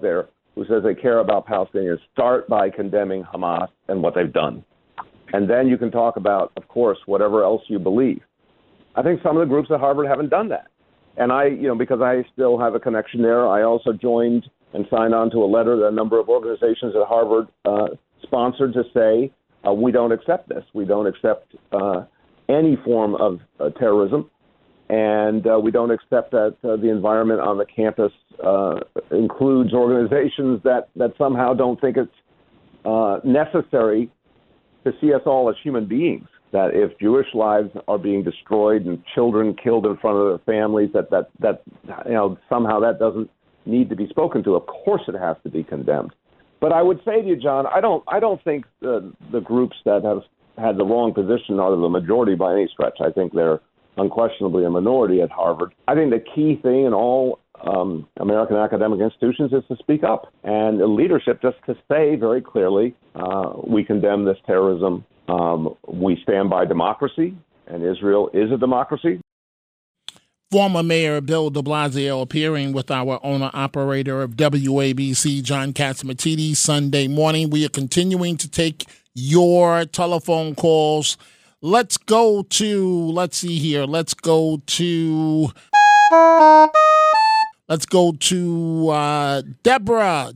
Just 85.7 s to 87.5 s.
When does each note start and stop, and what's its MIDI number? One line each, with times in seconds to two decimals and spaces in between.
85.74 86.07 80
86.12 86.38 64
86.39 86.64 63
86.75 87.13 75
87.14 87.42 81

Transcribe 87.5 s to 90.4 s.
let's go to uh, Deborah.